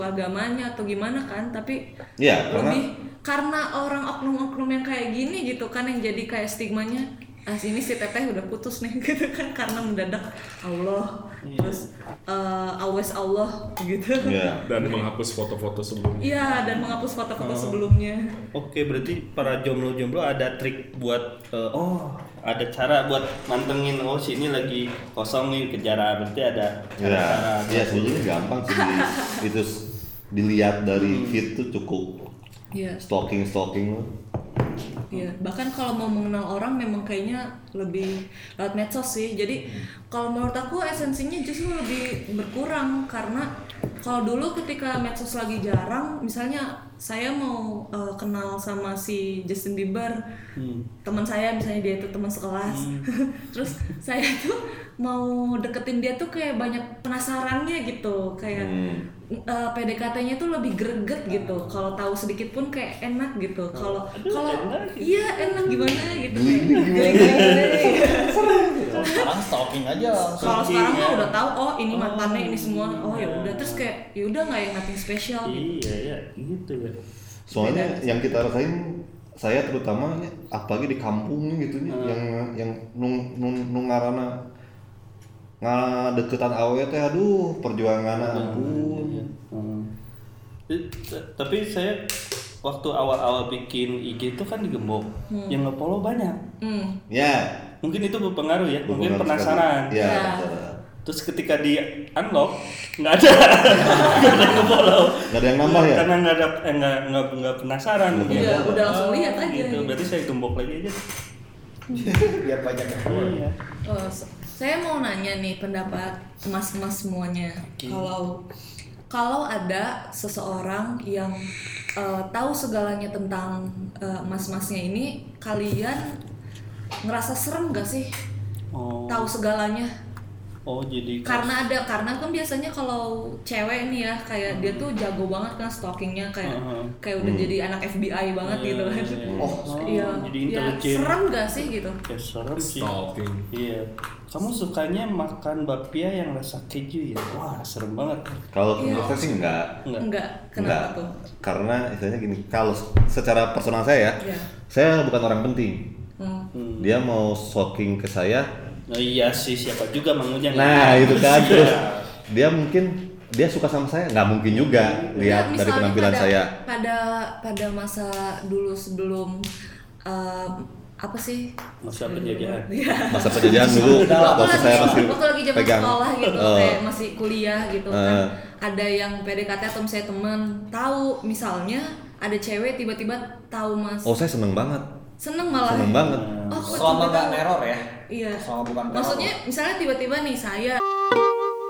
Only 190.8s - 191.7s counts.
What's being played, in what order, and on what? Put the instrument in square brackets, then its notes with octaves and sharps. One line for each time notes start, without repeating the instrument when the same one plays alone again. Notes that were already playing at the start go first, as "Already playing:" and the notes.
Already playing: [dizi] G4
[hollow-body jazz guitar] B4
A#4